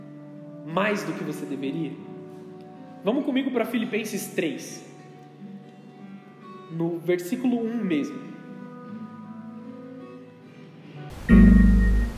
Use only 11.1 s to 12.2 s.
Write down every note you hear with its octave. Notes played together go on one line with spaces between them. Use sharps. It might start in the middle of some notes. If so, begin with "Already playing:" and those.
G#1 F#3 G#3 A#3 A#6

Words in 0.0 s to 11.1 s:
mais do que você deveria? Vamos comigo para Filipenses 3, no versículo 1 mesmo.